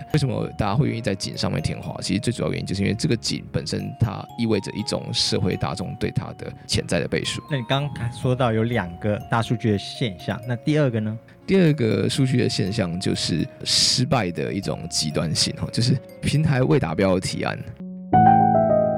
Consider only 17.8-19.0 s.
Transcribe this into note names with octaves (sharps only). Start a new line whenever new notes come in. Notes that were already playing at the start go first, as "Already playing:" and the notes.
Already playing: F#3
A2 E3 F#5
G5
F#5
E5
D#5